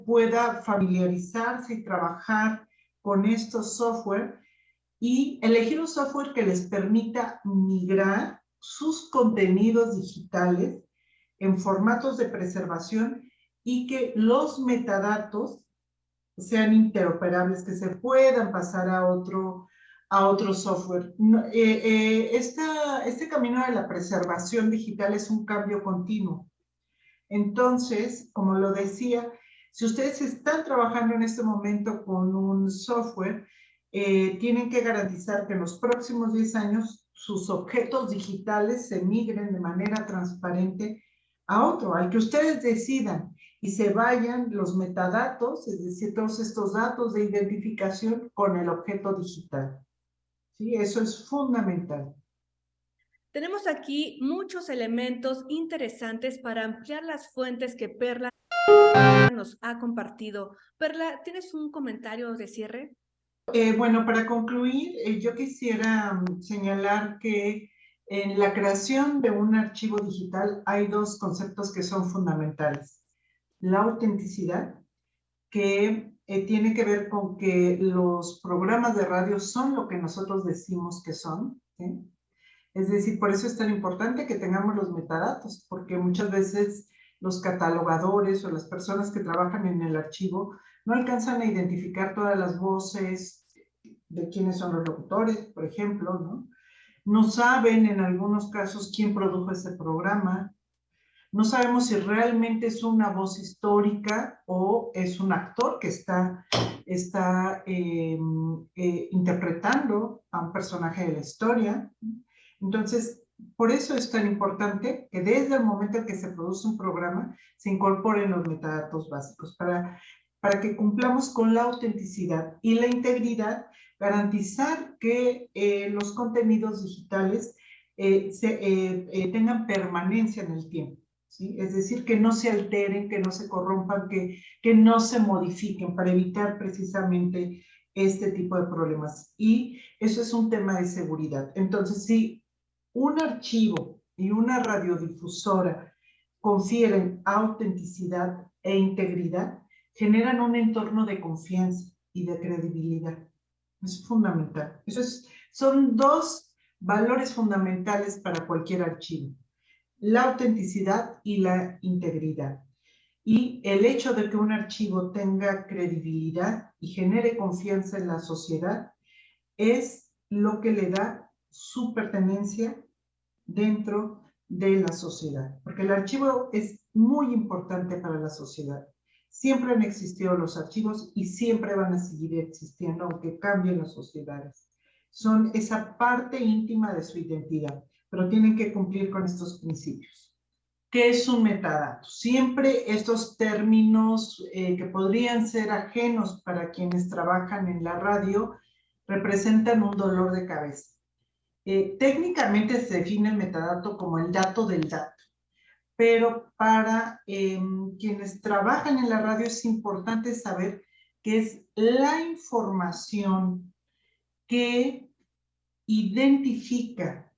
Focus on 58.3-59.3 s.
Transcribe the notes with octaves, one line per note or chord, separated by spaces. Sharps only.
F5
G#4
C3 G3 G5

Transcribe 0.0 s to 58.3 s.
pueda familiarizarse y trabajar con estos software y elegir un software que les permita migrar sus contenidos digitales en formatos de preservación y que los metadatos sean interoperables, que se puedan pasar a otro, a otro software. Eh, eh, este camino de la preservación digital es un cambio continuo. Entonces, como lo decía, si ustedes están trabajando en este momento con un software, eh, tienen que garantizar que en los próximos 10 años sus objetos digitales se migren de manera transparente a otro, al que ustedes decidan y se vayan los metadatos, es decir, todos estos datos de identificación con el objeto digital. ¿Sí? Eso es fundamental. Tenemos aquí muchos elementos interesantes para ampliar las fuentes que Perla